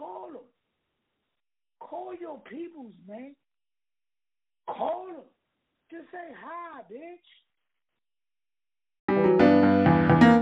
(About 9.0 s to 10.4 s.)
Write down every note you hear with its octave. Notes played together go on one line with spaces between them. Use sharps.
G3
E3
F#3
G2 B3 D4
G2
E2
E2
A#3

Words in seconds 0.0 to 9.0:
Call them. Call your peoples, man. Call them. Just say hi, bitch.